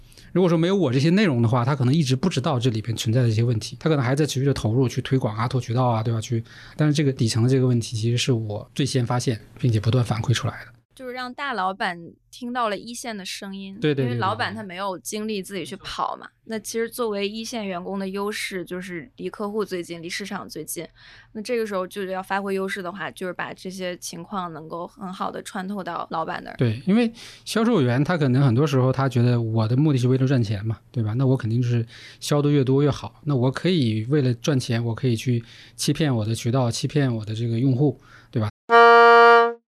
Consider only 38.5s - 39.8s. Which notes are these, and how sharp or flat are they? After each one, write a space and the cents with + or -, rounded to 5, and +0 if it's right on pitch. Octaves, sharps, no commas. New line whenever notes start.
A#3 +5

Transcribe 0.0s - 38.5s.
如果说没有我这些内容的话，他可能一直不知道这里边存在的一些问题，他可能还在持续的投入去推广啊、拓渠道啊，对吧？去，但是这个底层的这个问题，其实是我最先发现并且不断反馈出来的。就是让大老板听到了一线的声音，对对，因为老板他没有精力自己去跑嘛。那其实作为一线员工的优势就是离客户最近，离市场最近。那这个时候就是要发挥优势的话，就是把这些情况能够很好的穿透到老板那儿。对，因为销售员他可能很多时候他觉得我的目的是为了赚钱嘛，对吧？那我肯定就是销的越多越好。那我可以为了赚钱，我可以去欺骗我的渠道，欺骗我的这个用户，对吧？